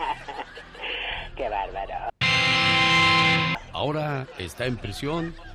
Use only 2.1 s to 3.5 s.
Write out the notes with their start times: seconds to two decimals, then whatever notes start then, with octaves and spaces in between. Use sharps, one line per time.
2.22 E3 C4 C6